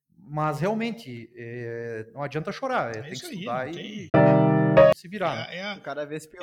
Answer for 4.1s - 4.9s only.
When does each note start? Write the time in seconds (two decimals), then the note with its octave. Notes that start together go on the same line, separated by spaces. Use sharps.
4.14 C3 D#3 G3 D5 E5
4.77 C#5 D#5